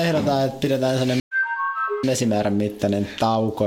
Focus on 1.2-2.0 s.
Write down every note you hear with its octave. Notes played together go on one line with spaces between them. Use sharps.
G6
A#5
C#6
E6
G#4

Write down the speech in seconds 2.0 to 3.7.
mesimäärän mittainen tauko